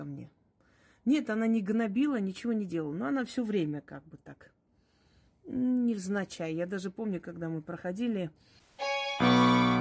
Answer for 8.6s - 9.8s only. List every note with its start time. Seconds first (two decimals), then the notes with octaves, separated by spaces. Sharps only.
8.78 C#5 G#5
9.20 B1 B3 B5 C#6 D6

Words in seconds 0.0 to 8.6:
мне. Нет, она не гнобила, ничего не делала, но она все время как бы так, невзначай. Я даже помню, когда мы проходили